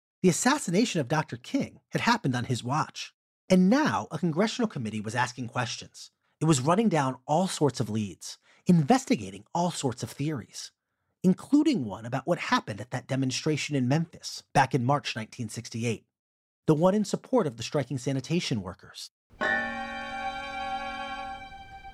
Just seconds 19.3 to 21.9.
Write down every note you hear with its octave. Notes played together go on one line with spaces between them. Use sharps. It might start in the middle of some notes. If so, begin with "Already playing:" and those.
A#3 C#4 G5 F#6 A6 A#6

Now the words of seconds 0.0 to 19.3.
The assassination of Dr. King had happened on his watch. And now a congressional committee was asking questions. It was running down all sorts of leads, investigating all sorts of theories, including one about what happened at that demonstration in Memphis back in March 1968, the one in support of the striking sanitation workers,